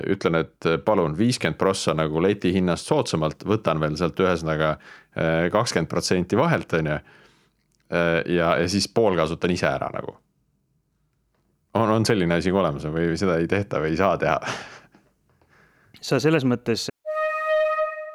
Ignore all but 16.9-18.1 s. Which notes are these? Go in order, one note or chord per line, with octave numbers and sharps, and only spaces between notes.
D#5